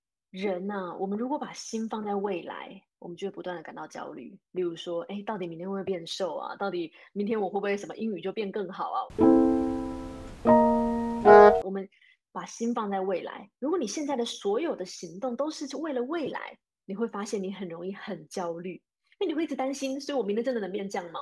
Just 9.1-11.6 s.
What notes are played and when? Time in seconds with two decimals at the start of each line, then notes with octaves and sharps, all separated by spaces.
9.18 C4 E4 A4
10.45 A#3 D#5 A#5
11.25 G#3 A#4 E5 F#5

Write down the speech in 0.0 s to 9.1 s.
人呐、我们如果把心放在未来，我们就会不断的感到焦虑。例如说，哎，到底明天会不会变瘦啊？到底明天我会不会什么英语就变更好啊？